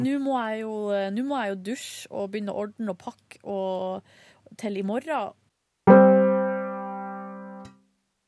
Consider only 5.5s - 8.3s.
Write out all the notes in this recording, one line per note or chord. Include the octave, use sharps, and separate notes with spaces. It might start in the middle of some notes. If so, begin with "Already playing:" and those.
G3 C4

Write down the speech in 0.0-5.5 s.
må, jeg jo, må jeg jo dusje og begynne å ordne og pakke og, til i morgen.